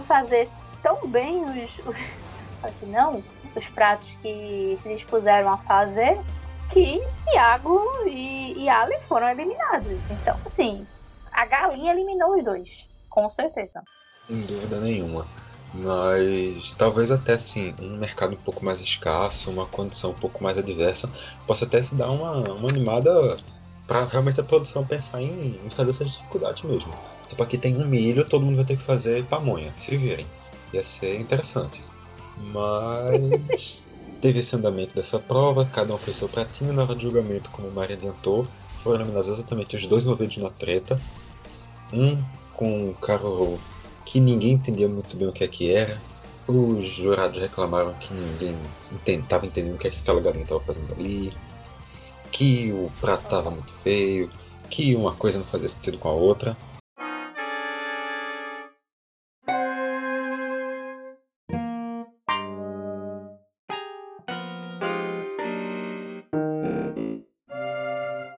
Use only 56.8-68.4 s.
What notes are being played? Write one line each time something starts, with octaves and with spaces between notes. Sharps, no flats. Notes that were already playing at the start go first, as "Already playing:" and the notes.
F3 B3 C#4 D#4
C#4 D4 G#4 A4 D5
C4 C5 F#5 G#5
A#3 A#4
G2 G#3 D#5 A#5 C6 D6
G4 G#4 G#5 A#5
F3 A#3 B3 A#4 F#5
G#3 D#4 F4 G4 C5 F5
F#3 A#3 D4 D#4 A#4
D#3
D1
A1
C3 D5 F5